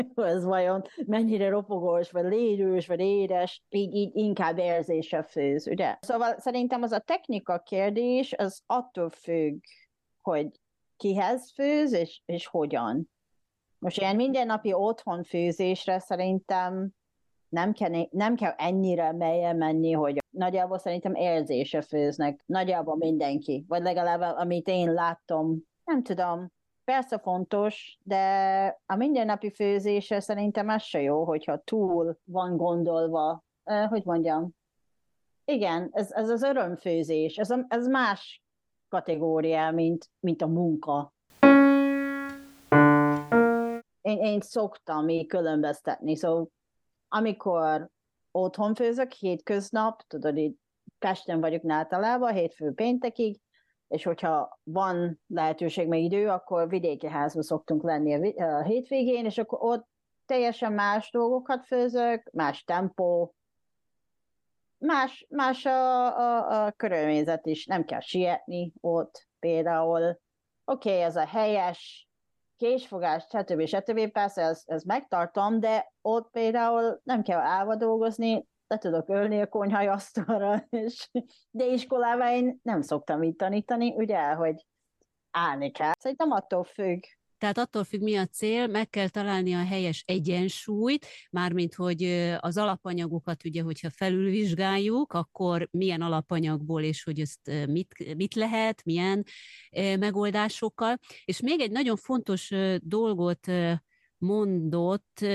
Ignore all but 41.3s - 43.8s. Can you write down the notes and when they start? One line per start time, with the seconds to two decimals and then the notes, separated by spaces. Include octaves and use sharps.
41.43 C#4
42.72 D3
43.32 A#3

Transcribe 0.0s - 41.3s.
ez vajon mennyire ropogós, vagy lérős, vagy édes, így, így inkább érzése főz, ugye? Szóval szerintem az a technika kérdés, az attól függ, hogy kihez főz, és, és hogyan. Most ilyen mindennapi otthon főzésre szerintem nem kell, nem kell ennyire melyen menni, hogy nagyjából szerintem érzése főznek, nagyjából mindenki, vagy legalább amit én láttam, nem tudom, persze fontos, de a mindennapi főzése szerintem ez se jó, hogyha túl van gondolva, eh, hogy mondjam, igen, ez, ez az örömfőzés, ez, ez más kategória, mint, mint a munka.